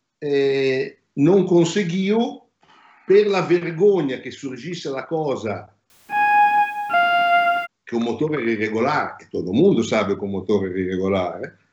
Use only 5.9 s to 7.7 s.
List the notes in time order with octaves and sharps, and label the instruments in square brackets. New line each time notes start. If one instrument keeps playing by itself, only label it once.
[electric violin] G#5
F5